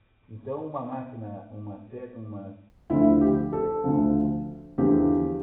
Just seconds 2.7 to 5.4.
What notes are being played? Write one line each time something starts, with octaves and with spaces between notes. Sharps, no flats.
D2 D3 F3 E4
G4
A4
D2 D3 F3
E2 D3 F3 G4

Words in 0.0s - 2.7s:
Então, uma máquina, uma série, uma,